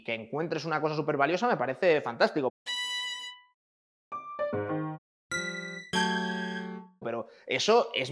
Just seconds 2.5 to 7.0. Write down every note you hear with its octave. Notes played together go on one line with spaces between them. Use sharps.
B5 B6
D6
D5
G#2
D#3
F3 G3 F6 B6
F#3 A3 G4 A5 G6 G#6 G7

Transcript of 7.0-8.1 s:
Pero eso es